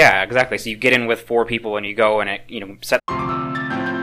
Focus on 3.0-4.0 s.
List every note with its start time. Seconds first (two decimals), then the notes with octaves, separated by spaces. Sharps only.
3.08 D2 C3 F3 C6
3.19 D6
3.29 E6
3.55 A6
3.70 A2 F3 C4 E4 G6
3.86 G6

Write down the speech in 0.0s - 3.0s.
yeah, exactly. So you get in with four people, and you go and it, you know, set